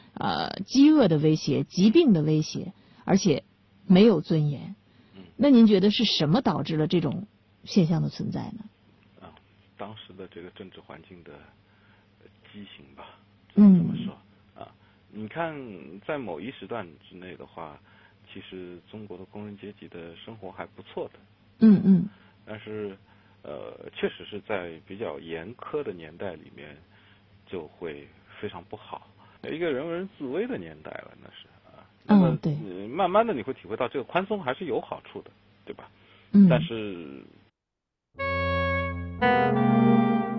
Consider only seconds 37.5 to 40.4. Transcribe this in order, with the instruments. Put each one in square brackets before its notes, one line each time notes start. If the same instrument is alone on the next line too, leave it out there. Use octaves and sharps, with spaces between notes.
[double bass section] F2 [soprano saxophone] C#5
[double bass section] C3 G#3 A#3 [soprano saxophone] B3
[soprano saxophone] G4